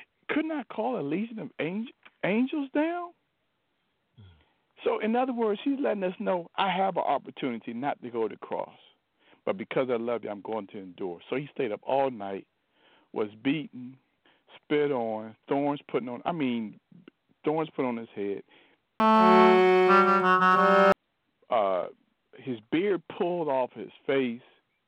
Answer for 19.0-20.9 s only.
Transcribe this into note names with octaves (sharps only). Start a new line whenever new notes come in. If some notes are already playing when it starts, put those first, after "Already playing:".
Already playing: A3
F#3
G3
G3
F#3
F#3
F#3 G3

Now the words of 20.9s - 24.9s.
Uh, his beard pulled off his face,